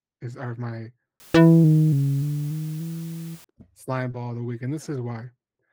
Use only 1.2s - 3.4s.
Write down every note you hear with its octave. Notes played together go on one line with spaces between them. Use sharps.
E3
D#3
C#3
D3
D#3
E3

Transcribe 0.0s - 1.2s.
is are my